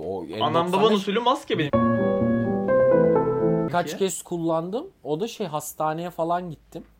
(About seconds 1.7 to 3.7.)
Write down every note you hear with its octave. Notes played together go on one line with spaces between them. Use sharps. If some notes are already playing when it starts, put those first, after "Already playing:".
A#2 C#5
G3 B3
A#2
G3 B3
C3 C5
C5
E3 A3 C4 B4
B4
C3 A4
E3 A3 C4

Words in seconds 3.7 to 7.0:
Birkaç ya. kez kullandım. O da şey hastaneye falan gittim.